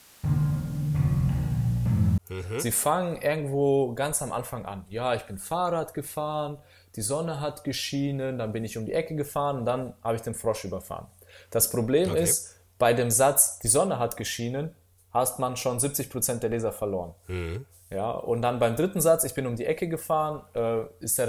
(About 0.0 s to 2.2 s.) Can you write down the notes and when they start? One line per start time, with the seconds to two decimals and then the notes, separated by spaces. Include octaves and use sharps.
0.23 E1 D3 D#3 A#3
0.94 F1 D2 B2 F3
1.32 A#1
1.85 F2 G#2 E3 F#3